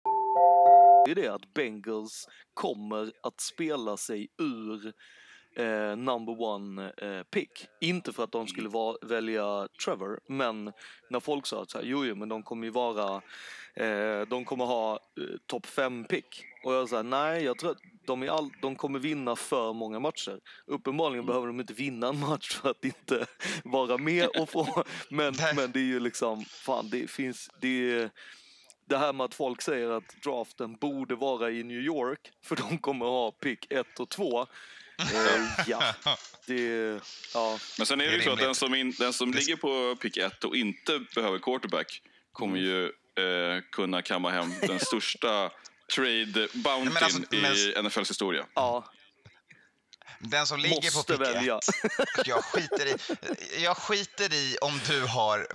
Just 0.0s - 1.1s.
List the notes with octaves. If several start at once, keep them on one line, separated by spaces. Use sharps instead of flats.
G4 A5
C5 F5
G4 F5